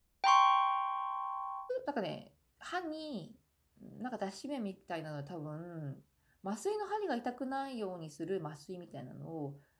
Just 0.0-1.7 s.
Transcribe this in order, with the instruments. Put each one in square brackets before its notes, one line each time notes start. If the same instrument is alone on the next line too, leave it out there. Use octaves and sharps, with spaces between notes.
[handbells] G5 A#5 C6 C#6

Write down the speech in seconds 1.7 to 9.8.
なんかね、歯に、なんか脱脂麺みたいなの多分、麻酔の針が痛くないようにする麻酔みたいなのを